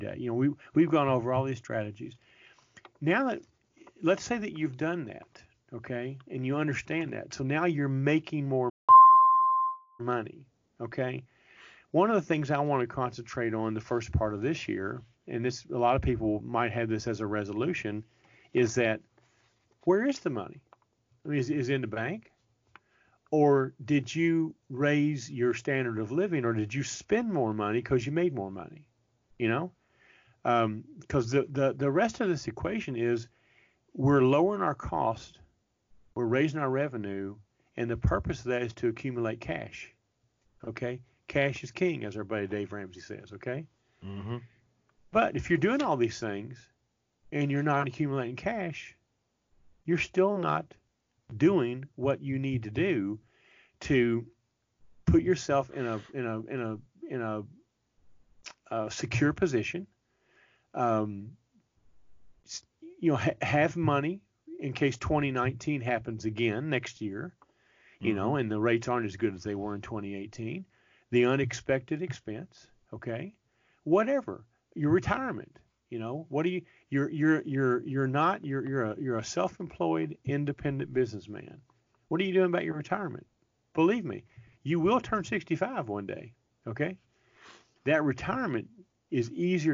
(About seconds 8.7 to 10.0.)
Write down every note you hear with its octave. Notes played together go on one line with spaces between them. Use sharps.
C6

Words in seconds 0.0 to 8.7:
day. You know, we we've gone over all these strategies. Now that let's say that you've done that, okay, and you understand that, so now you're making more